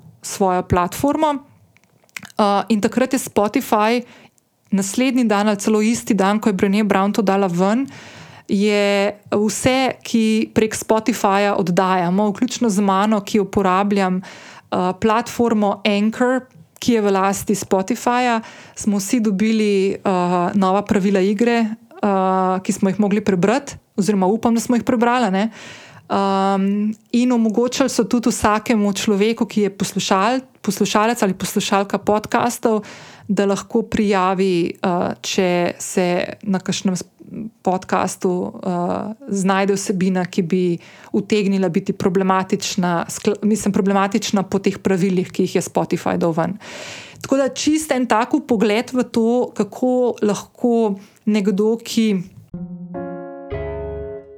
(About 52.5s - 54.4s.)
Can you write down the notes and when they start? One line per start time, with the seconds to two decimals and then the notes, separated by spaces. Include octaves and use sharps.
52.54 F3 F#3
52.94 C#4 F4
53.52 D2 G2 D3 G#4 E5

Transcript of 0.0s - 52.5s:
svojo platformo. Uh, in takrat je Spotify naslednji dan, ali celo isti dan, ko je Brené Brown to dala ven, je vse, ki prek Spotifyja oddajamo, vključno z mano, ki uporabljam uh, platformo Anchor. Ki je v lasti Spotifyja, smo vsi dobili uh, nova pravila igre, uh, ki smo jih mogli prebrati, oziroma upam, da smo jih prebrali. Um, in omogočali so tudi vsakemu človeku, ki je poslušal, poslušalec ali poslušalka podkastov, da lahko prijavi, uh, če se na kakšnem podkastu uh, znajde vsebina, ki bi utegnila biti problematična, mislim, problematična po teh pravilih, ki jih je Spotify dal ven. Tako da čist en tak pogled v to, kako lahko nekdo, ki,